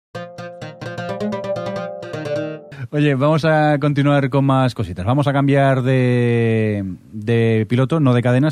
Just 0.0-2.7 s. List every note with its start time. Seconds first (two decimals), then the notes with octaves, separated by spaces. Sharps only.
0.15 F3
0.38 F3
0.62 D#3
0.81 D#3
0.86 F3
0.98 F3
1.09 G3
1.20 G#3
1.32 G3
1.44 G3
1.56 F3
1.66 G3
1.76 F3
2.03 F3
2.13 D#3
2.25 D3
2.36 D#3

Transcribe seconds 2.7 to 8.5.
Oye, vamos a continuar con más cositas. Vamos a cambiar de, de piloto, no de cadena.